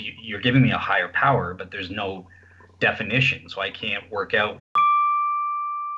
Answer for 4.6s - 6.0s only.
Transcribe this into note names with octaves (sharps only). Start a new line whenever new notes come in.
D6 D7